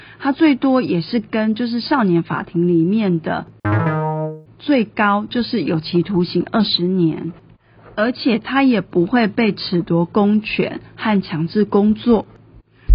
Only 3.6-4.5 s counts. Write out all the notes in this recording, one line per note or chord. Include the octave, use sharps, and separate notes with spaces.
G#2
A2
E3
D#3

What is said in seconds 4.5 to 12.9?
最高就是有期徒刑二十年，而且他也不会被褫夺公权和强制工作。